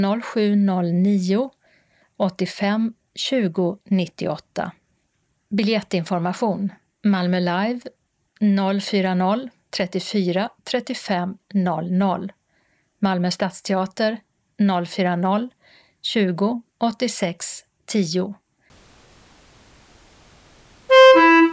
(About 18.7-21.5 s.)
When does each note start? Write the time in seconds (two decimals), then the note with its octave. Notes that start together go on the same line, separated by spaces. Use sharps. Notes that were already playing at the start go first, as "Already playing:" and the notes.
20.90 C5
21.15 E4